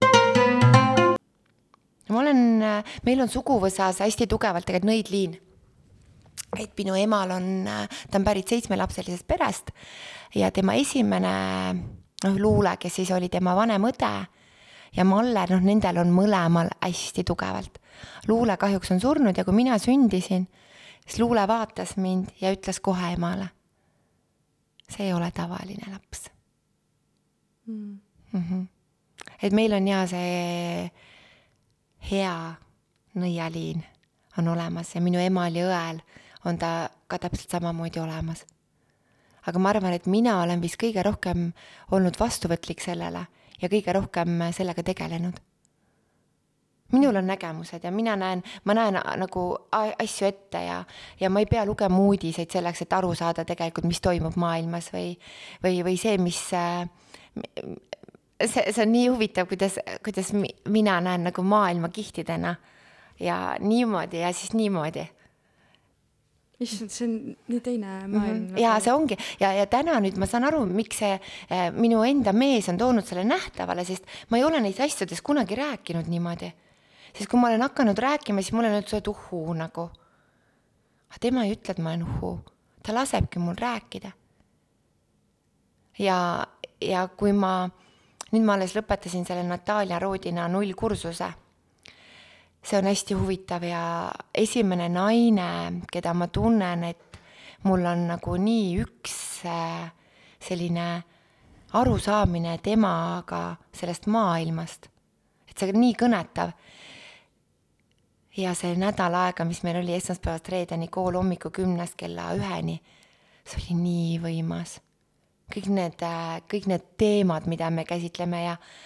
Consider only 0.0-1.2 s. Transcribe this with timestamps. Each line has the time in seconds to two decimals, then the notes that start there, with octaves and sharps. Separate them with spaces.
0.02 C5
0.14 A#4
0.35 B3
0.61 B2
0.74 C4
0.97 F4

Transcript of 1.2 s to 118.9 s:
ma olen, meil on suguvõsas hästi tugevalt tegelikult nõidliin. et minu emal on, ta on pärit seitsmelapselisest perest ja tema esimene noh, Luule, kes siis oli tema vanem õde ja Malle, noh, nendel on mõlemal hästi tugevalt. Luule kahjuks on surnud ja kui mina sündisin, siis Luule vaatas mind ja ütles kohe emale. see ei ole tavaline laps mm.. Mm -hmm. et meil on ja see hea nõialiin on olemas ja minu emal ja õel on ta ka täpselt samamoodi olemas. aga ma arvan, et mina olen vist kõige rohkem olnud vastuvõtlik sellele ja kõige rohkem sellega tegelenud. minul on nägemused ja mina näen, ma näen nagu asju ette ja, ja ma ei pea lugema uudiseid selleks, et aru saada tegelikult, mis toimub maailmas või, või, või see, mis see, see on nii huvitav, kuidas, kuidas mina näen nagu maailma kihtidena ja niimoodi ja siis niimoodi issand, see on nii teine maailm mm. -hmm. ja see ongi ja, ja täna nüüd ma saan aru, miks see äh, minu enda mees on toonud selle nähtavale, sest ma ei ole neist asjadest kunagi rääkinud niimoodi. sest kui ma olen hakanud rääkima, siis mulle on öeldud, sa oled uhuu nagu. aga tema ei ütle, et ma olen uhuu, ta lasebki mul rääkida. ja, ja kui ma nüüd ma alles lõpetasin selle Natalja Roodina nullkursuse. see on hästi huvitav ja esimene naine, keda ma tunnen, et mul on nagu nii üks äh, selline arusaamine temaga sellest maailmast. et see on nii kõnetav. ja see nädal aega, mis meil oli esmaspäevast reedeni kool hommikul kümnest kella üheni, see oli nii võimas kõik need, äh, kõik need teemad, mida me käsitleme ja,